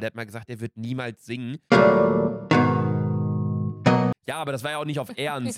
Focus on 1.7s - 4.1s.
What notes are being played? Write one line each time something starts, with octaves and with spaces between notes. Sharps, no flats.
D#2 A#2 F#3 G3 A3 A#3
G#2 B2 D#3
B2 F#3 A#3 D#5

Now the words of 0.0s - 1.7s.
Der hat mal gesagt, der wird niemals singen.